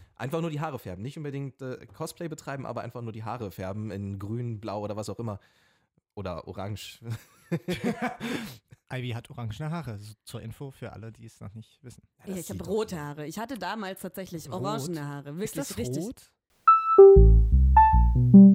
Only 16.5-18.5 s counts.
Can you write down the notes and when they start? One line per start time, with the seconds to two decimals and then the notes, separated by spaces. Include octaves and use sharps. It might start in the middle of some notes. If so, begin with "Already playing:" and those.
16.67 E6
16.98 G4
17.16 A1
17.52 C2
17.77 A5
17.93 A#1
18.15 B2
18.34 G3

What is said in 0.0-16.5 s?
einfach nur die Haare färben. Nicht unbedingt äh, Cosplay betreiben, aber einfach nur die Haare färben in grün, blau oder was auch immer. Oder orange. Ivy hat orangene Haare. So zur Info für alle, die es noch nicht wissen. Ja, ich habe rote Haare. Ich hatte damals tatsächlich Rot? orangene Haare. Wirklich Ist das richtig. rot?